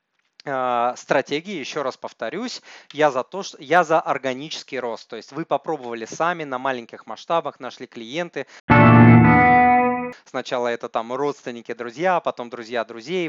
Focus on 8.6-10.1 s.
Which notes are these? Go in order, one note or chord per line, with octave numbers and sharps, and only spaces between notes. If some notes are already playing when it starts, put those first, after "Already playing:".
E2 A#2 D3 A3 D4 A4
B3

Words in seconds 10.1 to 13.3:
Сначала это там родственники, друзья, потом друзья друзей.